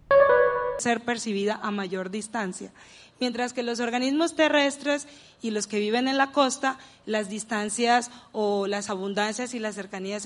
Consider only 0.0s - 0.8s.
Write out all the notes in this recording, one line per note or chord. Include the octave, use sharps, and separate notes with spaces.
C#5
D5
B4